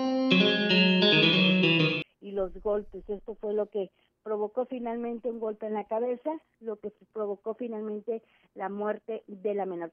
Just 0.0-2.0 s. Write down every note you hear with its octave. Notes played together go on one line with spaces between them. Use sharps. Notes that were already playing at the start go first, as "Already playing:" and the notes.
Already playing: C4
F#3
G#3
F#3
G#3
D#3
E3
F#3
E3
D#3